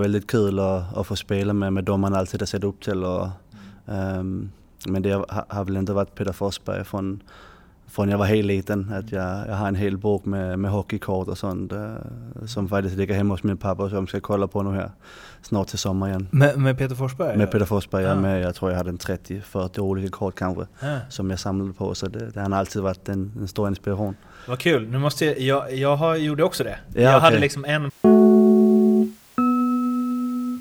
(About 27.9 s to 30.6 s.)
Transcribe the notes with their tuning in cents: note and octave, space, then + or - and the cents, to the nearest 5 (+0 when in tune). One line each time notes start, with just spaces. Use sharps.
A3 -30 F#4 +0
B3 +0 E6 -30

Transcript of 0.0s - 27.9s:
väldigt kul att, att få spela med, med dem man alltid har sett upp till. Och, Ehm, men det har väl inte varit Peter Forsberg från, från jag var helt liten. Att jag, jag har en hel bok med, med hockeykort och sånt uh, som faktiskt ligger hemma hos min pappa som ska kolla på nu här snart till sommar igen. Med, med Peter Forsberg? Med Peter Forsberg, ja. med, jag tror jag hade en 30-40 olika kort kanske ja. som jag samlade på. Så det, det har alltid varit en, en stor inspiration. Vad kul, nu måste jag, jag, jag har, gjorde också det. Ja, jag okay. hade liksom en